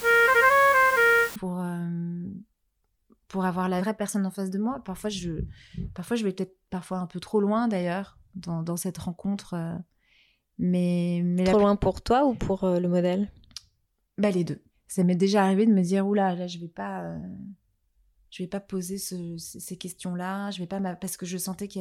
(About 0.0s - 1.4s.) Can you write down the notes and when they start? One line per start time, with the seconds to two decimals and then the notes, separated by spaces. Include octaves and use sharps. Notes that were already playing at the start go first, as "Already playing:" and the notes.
0.04 A#4
0.28 C5
0.35 A#4
0.42 C5
0.50 C#5
0.74 C5
0.91 C5
0.96 A#4